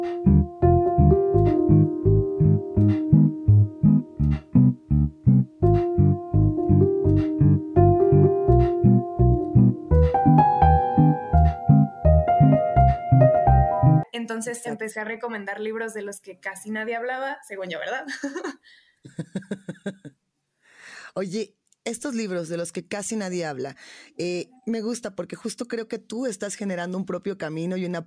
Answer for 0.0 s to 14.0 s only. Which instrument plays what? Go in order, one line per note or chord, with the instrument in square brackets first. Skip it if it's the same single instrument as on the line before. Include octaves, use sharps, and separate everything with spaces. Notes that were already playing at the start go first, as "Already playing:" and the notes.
Already playing: [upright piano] F4
[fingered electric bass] D#2 D3 G3
[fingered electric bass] F1 [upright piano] F4
[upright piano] F4
[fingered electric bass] D#2 D3 G3
[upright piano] G4
[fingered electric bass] G#1 [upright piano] F4
[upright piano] D#4
F4
[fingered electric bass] G#2 D#3
[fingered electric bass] G#1 [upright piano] G4
[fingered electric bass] G#2 D#3
[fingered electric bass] G#2 [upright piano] D#4
[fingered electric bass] D#3 G#3 B3
G#2
D#3 G#3 B3
D2
C3 G3 B3
D2
C3 G3 B3
[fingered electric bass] G#1 [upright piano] F4
[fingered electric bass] G2 D3
[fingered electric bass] G#1 [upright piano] D#4
[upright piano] F4
[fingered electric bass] G2 D3
[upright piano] G4
[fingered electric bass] G1 [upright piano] D#4
[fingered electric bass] G2 D3
[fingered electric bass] G1 [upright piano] F4
[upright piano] G4
[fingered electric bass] G2 D3
[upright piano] G4
[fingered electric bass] B1 [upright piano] F4
[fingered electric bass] B2 G3 B3
[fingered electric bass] B1 [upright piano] F4
[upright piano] D#4
F4
[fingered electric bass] B2 G3 B3
[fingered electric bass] D#2 [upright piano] B4
[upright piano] G5
[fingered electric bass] D#3 B3 D4
[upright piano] G#5
[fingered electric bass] D#2 [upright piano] G5
[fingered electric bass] D#3 B3 D4
[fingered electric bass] D#2 [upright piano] F5
[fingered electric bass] D3 G#3 C4
[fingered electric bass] D#2 [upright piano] D#5
[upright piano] F5
[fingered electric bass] D3 G#3 C4
[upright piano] D#5
[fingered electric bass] C2 [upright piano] F5
[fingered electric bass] C3 D#3
[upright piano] D#5
F5
[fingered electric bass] C2 [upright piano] G5
[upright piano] B5
[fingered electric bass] C3 D#3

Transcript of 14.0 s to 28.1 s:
Entonces Exacto. empecé a recomendar libros de los que casi nadie hablaba, según yo, ¿verdad? Oye, estos libros de los que casi nadie habla, eh, me gusta porque justo creo que tú estás generando un propio camino y una